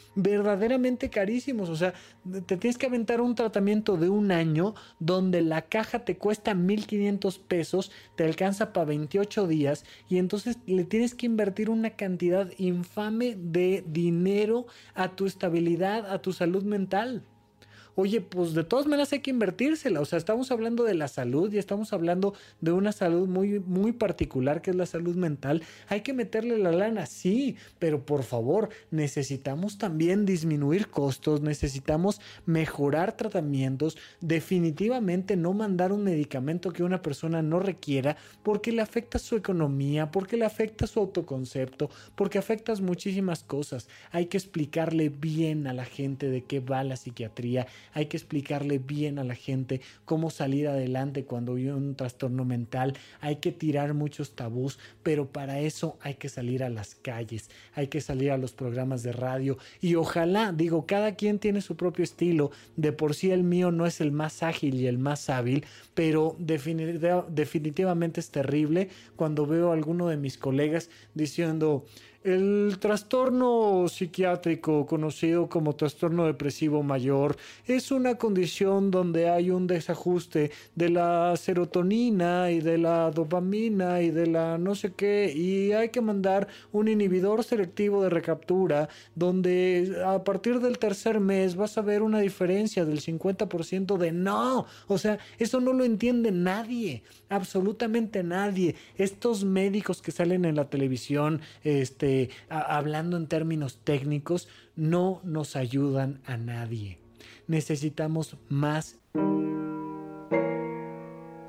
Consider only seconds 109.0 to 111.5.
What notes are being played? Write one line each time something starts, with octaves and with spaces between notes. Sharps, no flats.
D#3 G3
E3 A#3 C#5 A#5 C7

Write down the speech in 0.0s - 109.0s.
verdaderamente carísimos. O sea, te tienes que aventar un tratamiento de un año donde la caja te cuesta 1.500 pesos, te alcanza para 28 días y entonces le tienes que invertir una cantidad infame de dinero a tu estabilidad, a tu salud mental oye, pues de todas maneras hay que invertírsela. O sea, estamos hablando de la salud y estamos hablando de una salud muy, muy particular que es la salud mental. Hay que meterle la lana, sí, pero por favor, necesitamos también disminuir costos, necesitamos mejorar tratamientos, definitivamente no mandar un medicamento que una persona no requiera porque le afecta su economía, porque le afecta su autoconcepto, porque afecta muchísimas cosas. Hay que explicarle bien a la gente de qué va la psiquiatría hay que explicarle bien a la gente cómo salir adelante cuando vive un trastorno mental, hay que tirar muchos tabús, pero para eso hay que salir a las calles, hay que salir a los programas de radio. Y ojalá, digo, cada quien tiene su propio estilo, de por sí el mío no es el más ágil y el más hábil, pero definitivamente es terrible cuando veo a alguno de mis colegas diciendo, el trastorno psiquiátrico, conocido como trastorno depresivo mayor, es una condición donde hay un desajuste de la serotonina y de la dopamina y de la no sé qué, y hay que mandar un inhibidor selectivo de recaptura, donde a partir del tercer mes vas a ver una diferencia del 50% de no. O sea, eso no lo entiende nadie, absolutamente nadie. Estos médicos que salen en la televisión, este, hablando en términos técnicos, no nos ayudan a nadie. Necesitamos más